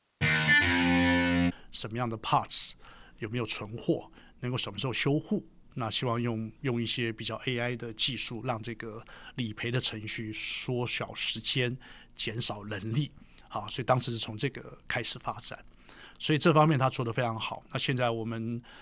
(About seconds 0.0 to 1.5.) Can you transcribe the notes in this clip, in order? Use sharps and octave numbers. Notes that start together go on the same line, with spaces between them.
D#2
D4
F2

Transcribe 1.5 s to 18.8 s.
什么样的 parts，有没有存货，能够什么时候修护。那希望用用一些比较 AI 的技术，让这个 理赔的程序缩小时间、减少人力，好，所以当时是从这个开始发展，所以这方面他做得非常好。那现在我们